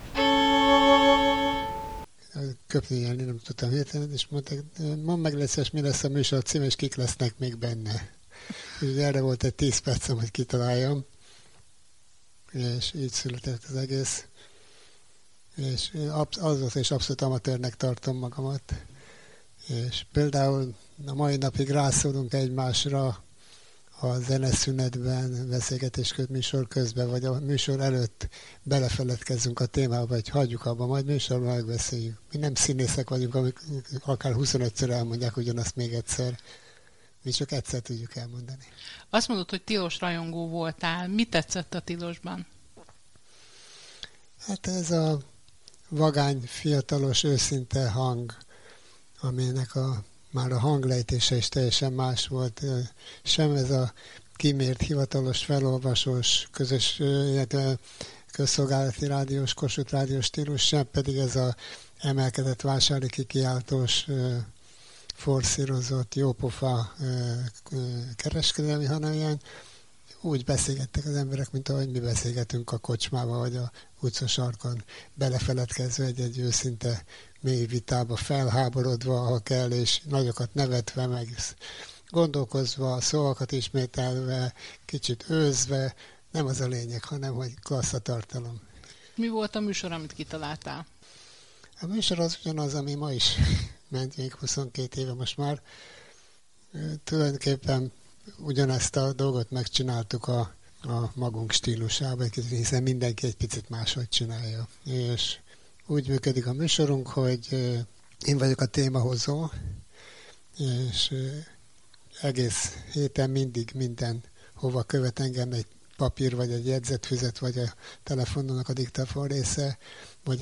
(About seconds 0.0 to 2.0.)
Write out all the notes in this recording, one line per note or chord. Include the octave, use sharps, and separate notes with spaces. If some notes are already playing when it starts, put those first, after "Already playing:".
C#4 A4 C#5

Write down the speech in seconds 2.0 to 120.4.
Köpni élni nem tudtam hirtelen, és mondták, mondd meg lesz, mi lesz a műsor cím, és kik lesznek még benne. És erre volt egy tíz percem, hogy kitaláljam, és így született az egész. És azóta is abszolút amatőrnek tartom magamat. És például a mai napig rászólunk egymásra, a zeneszünetben, beszélgetés köt műsor közben, vagy a műsor előtt belefeledkezzünk a témába, vagy hagyjuk abba, majd műsorban megbeszéljük. Mi nem színészek vagyunk, amik akár 25-ször elmondják ugyanazt még egyszer. Mi csak egyszer tudjuk elmondani. Azt mondod, hogy tilos rajongó voltál. Mi tetszett a tilosban? Hát ez a vagány, fiatalos, őszinte hang, aminek a már a hanglejtése is teljesen más volt. Sem ez a kimért hivatalos, felolvasós, közös, közszolgálati rádiós, Kossuth rádiós stílus, sem pedig ez a emelkedett vásári kikiáltós, forszírozott, jópofa kereskedelmi, hanem ilyen úgy beszélgettek az emberek, mint ahogy mi beszélgetünk a kocsmába, vagy a utcasarkon, belefeledkezve egy-egy őszinte mély vitába, felháborodva, ha kell, és nagyokat nevetve, meg gondolkozva, szavakat ismételve, kicsit őzve, nem az a lényeg, hanem hogy klassz a tartalom. Mi volt a műsor, amit kitaláltál? A műsor az ugyanaz, ami ma is ment még 22 éve most már. Tulajdonképpen ugyanezt a dolgot megcsináltuk a, a magunk stílusában, hiszen mindenki egy picit máshogy csinálja. És úgy működik a műsorunk, hogy én vagyok a témahozó, és egész héten mindig minden hova követ engem egy papír, vagy egy jegyzetfüzet, vagy a telefonomnak a diktafon része, vagy